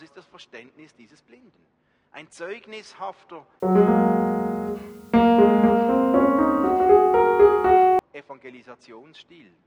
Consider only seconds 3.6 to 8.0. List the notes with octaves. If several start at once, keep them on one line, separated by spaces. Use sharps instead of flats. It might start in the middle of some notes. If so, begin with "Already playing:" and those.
F#3
G#3
A#3
A#3
G#3
A#3
C4
C#4
D#4
F#4
F#4
G#4
A#4
G#4
F#4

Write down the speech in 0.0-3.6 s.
ist das Verständnis dieses Blinden. Ein zeugnishafter